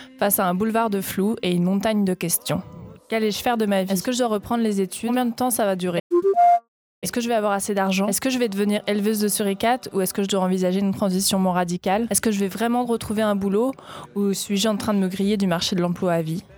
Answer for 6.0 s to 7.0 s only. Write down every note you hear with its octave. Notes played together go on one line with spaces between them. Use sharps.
F4
G4
F5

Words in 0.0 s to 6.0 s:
face à un boulevard de flou et une montagne de questions. Qu'allais-je faire de ma vie? Est-ce que je dois reprendre les études? Combien de temps ça va durer?